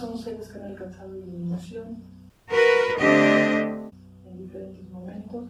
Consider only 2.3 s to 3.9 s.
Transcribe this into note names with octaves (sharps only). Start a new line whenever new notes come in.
F#4 A#4 B4
D3 A3 C4 D4 G4 D#5